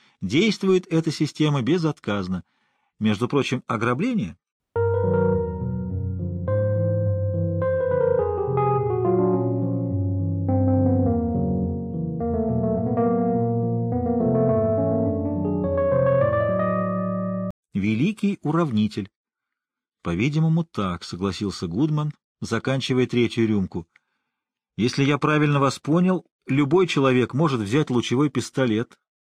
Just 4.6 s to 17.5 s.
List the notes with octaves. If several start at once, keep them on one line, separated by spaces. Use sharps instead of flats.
G2 A#4
B4
D#3 F#3
A#4
E2
B2 F#3
F#2
D3 F3
G#2 C5
E3
G2
E3
F#2 C5
B4
D3 F3 B4
A#4
F2 G#4
G4
C3 F3
G#4
A#2
F#4
F#3 F4
D4
A#2 C#4
F3
G2
E3
G2 C4
C4
D3 F3
B3
E2 A#3
C#3 F#3
F2
C#3 E3
E2 A#3
A3
B2 F#3 A#3
A3
A2 A#3
B3
A#3
F#3
A#2
F3
F2 B3
A#3
F3 A3
C3
A3
G#2 A3
E3 C#4
A#3
F#2 D4
D4
D#3 F#3
G#4
F2 C#5
C#5
C3 F3 C5
C#5
A2 D5
D5
D#5
F#3
D#5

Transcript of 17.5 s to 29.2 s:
великий уравнитель. По-видимому, так,— согласился Гудман, заканчивая третью рюмку. Если я правильно вас понял, любой человек может взять лучевой пистолет,